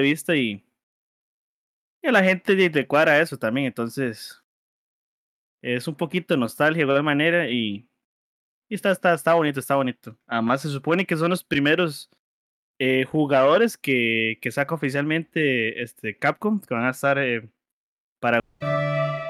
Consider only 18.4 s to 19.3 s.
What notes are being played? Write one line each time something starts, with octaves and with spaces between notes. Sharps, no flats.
D3 D5 E5 D6 B6